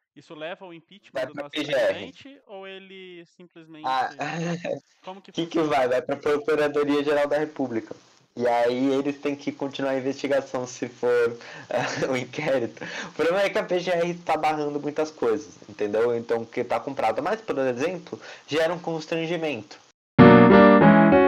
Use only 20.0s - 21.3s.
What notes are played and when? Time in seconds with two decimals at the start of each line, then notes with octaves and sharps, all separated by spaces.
20.19 B2 F#3 A#3 D4
20.50 G3 A#3 D4
20.81 E3 G#3 C#4 E4
21.12 C#4 F#4